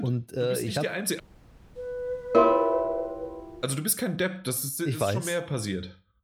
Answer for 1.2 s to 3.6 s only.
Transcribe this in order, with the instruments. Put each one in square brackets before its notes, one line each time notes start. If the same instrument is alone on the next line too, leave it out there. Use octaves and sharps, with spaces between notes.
[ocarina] B4
[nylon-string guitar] E4 F4 G4 [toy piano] A#4 [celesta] C#5 C6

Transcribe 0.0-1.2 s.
Und, äh, du bist nicht hab, der Einzige.